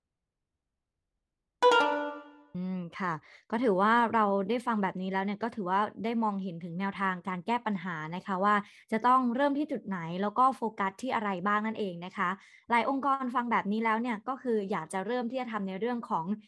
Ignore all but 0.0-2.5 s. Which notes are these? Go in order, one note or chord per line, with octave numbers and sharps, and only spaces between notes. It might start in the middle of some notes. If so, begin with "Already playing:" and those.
B4
A#4
D4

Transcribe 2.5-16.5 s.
ม ค่ะก็ถือว่าเราได้ฟังแบบนี้แล้วเนี่ย ก็ถือว่าได้มองเห็นถึงแนวทางการแก้ปัญหานะคะว่าจะต้องเริ่มที่จุดไหนแล้วก็โฟกัสที่อะไรบ้างนั่นเองนะคะหลายองค์กรฟังแบบนี้แล้วเนี่ย ก็คืออยากจะเริ่มที่จะทำในเรื่องของ